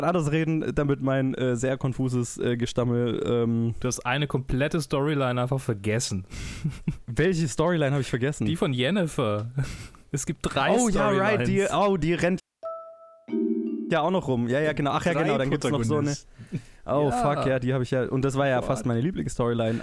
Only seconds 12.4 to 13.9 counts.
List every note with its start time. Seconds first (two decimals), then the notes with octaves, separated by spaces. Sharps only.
12.63 E5 E6
13.28 A3 A#3 D#4 E4 F#4 G4
13.67 D4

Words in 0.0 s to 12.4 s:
anders reden, damit mein äh, sehr konfuses äh, Gestammel. Ähm, Du hast eine komplette Storyline einfach vergessen. welche Storyline habe ich vergessen? Die von Jennifer. Es gibt drei oh ja, right, die, oh, die rennt